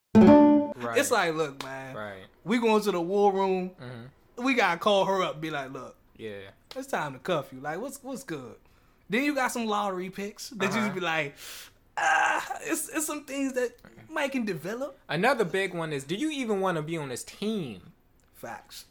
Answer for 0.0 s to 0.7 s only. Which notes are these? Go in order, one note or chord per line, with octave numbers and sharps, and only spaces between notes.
A3
F#3
D4